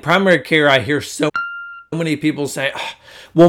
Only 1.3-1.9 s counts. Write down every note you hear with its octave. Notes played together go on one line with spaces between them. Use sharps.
F6